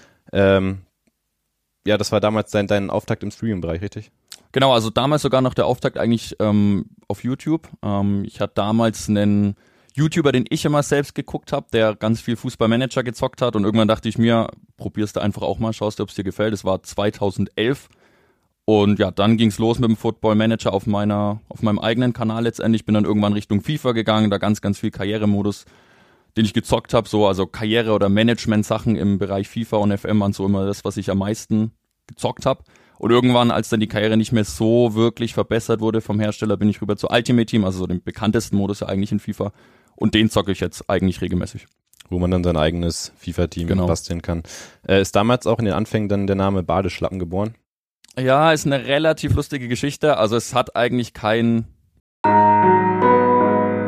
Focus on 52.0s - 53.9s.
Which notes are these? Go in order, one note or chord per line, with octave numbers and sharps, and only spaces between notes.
G#2 A#5
F#3
B3 B5
G#2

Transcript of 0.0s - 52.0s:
Ähm, ja, das war damals dein, dein Auftakt im Streaming-Bereich, richtig? Genau, also damals sogar noch der Auftakt eigentlich ähm, auf YouTube. Ähm, ich hatte damals einen YouTuber, den ich immer selbst geguckt habe, der ganz viel Fußballmanager gezockt hat und irgendwann dachte ich mir, probierst du einfach auch mal, schaust du, ob es dir gefällt. Es war 2011 und ja, dann ging's los mit dem Football Manager auf meiner, auf meinem eigenen Kanal letztendlich. Bin dann irgendwann Richtung FIFA gegangen, da ganz, ganz viel Karrieremodus, den ich gezockt habe. So, also Karriere- oder Management-Sachen im Bereich FIFA und FM waren so immer das, was ich am meisten gezockt habe. Und irgendwann, als dann die Karriere nicht mehr so wirklich verbessert wurde vom Hersteller, bin ich rüber zu Ultimate Team, also so dem bekanntesten Modus ja eigentlich in FIFA. Und den zocke ich jetzt eigentlich regelmäßig. Wo man dann sein eigenes FIFA-Team genau. basteln kann. Äh, ist damals auch in den Anfängen dann der Name Badeschlappen geboren? Ja, ist eine relativ lustige Geschichte. Also es hat eigentlich keinen